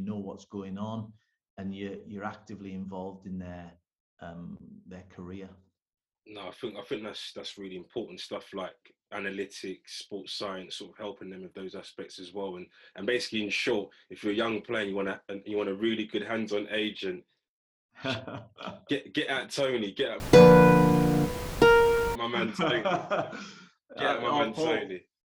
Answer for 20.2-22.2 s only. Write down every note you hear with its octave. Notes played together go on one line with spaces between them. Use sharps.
D3 F3 A#3 B4
A#4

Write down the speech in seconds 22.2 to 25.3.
my man Tony, get at my Oh, man Paul, Tony.